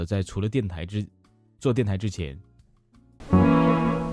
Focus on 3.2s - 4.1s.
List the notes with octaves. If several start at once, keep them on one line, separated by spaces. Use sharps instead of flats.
F#2 E3 F#3 A#3 C#4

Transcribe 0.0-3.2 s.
在除了电台之做电台之前，